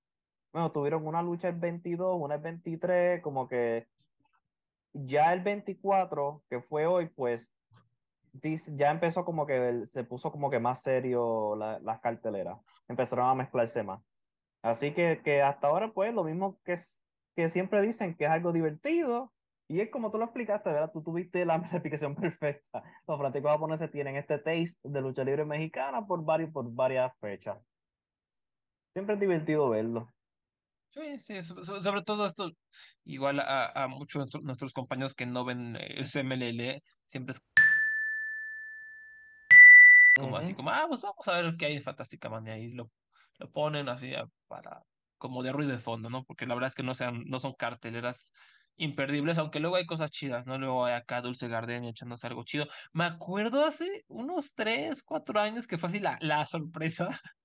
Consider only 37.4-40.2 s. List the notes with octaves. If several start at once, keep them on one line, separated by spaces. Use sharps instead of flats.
A6
B6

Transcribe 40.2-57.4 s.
como así, Ujú. como, ah, pues vamos a ver qué hay de Fantástica Manía, y lo, lo ponen así a- para, como de ruido de fondo, ¿no? Porque la verdad es que no sean, no son carteleras imperdibles, aunque luego hay cosas chidas, ¿no? Luego hay acá Dulce Gardenia echándose algo chido. Me acuerdo hace unos tres, cuatro años que fue así la, la sorpresa